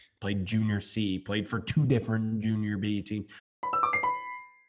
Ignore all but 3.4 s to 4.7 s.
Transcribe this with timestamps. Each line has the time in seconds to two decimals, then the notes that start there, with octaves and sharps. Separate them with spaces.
3.63 B5
3.73 E6
3.83 D6
3.93 C7
4.03 B5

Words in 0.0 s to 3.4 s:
played junior C, played for two different junior B teams.